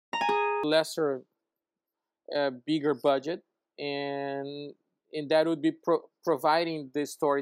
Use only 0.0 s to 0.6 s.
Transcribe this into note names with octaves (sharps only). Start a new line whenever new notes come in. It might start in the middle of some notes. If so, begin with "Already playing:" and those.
A#5
G#5
G#4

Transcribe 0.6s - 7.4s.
lesser, uh, bigger budget, and and that would be pro- providing the story